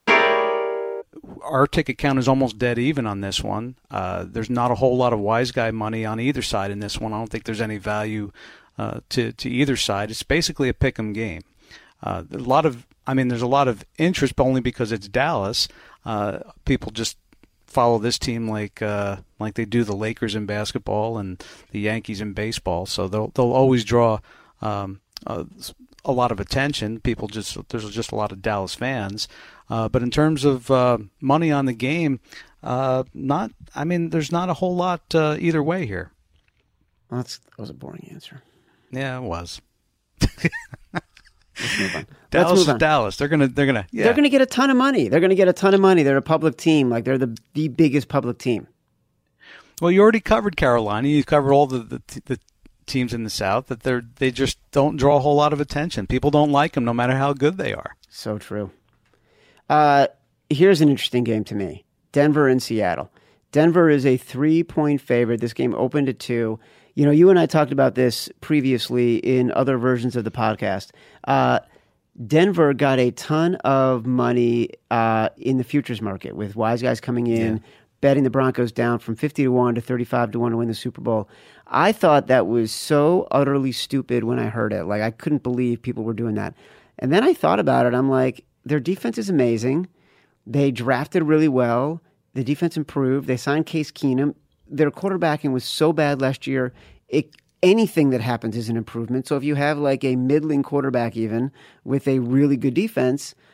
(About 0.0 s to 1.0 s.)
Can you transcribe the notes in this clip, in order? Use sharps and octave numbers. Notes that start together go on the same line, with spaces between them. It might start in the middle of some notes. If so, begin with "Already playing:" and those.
E4 G4 G#4 A#4 C#5 D5